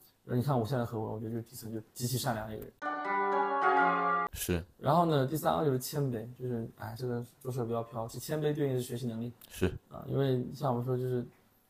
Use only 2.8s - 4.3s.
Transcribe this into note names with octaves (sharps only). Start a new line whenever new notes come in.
D4 F#5
G3
C#4 C#5 G#5
C#4 F#4 G#4 F5
F3 F5 D6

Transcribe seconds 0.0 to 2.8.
然后你看我现在和我，我觉得就是底层就极其善良的一个人。